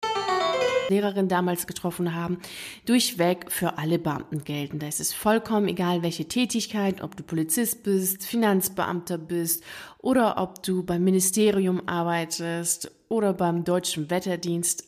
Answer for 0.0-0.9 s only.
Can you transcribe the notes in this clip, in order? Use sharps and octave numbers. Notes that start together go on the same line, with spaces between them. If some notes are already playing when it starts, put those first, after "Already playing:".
A4
G4
F#4
E4
C5
B4
C5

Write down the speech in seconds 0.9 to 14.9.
Lehrerin damals getroffen haben, durchweg für alle Beamten gelten. Da ist es vollkommen egal, welche Tätigkeit, ob du Polizist bist, Finanzbeamter bist oder ob du beim Ministerium arbeitest oder beim deutschen Wetterdienst.